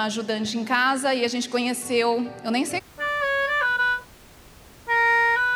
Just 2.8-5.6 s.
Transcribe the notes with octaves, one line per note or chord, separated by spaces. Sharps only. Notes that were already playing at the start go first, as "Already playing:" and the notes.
D5
C#5
D5
B4
B4
A#4
B4